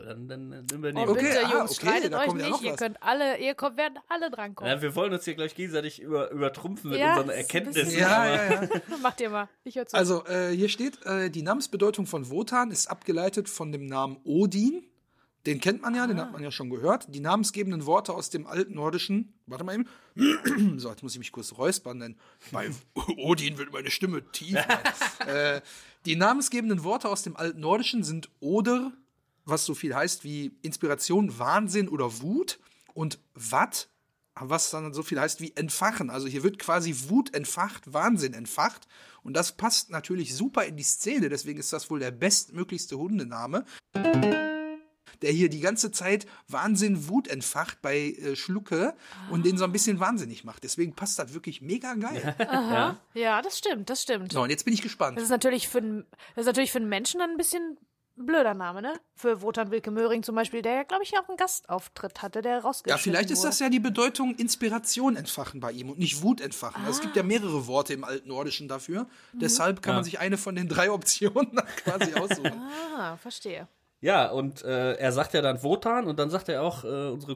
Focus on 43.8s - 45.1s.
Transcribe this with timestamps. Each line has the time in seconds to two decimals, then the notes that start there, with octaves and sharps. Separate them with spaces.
43.95 G3
44.04 E4
44.13 C3
44.22 G#3
44.31 D#4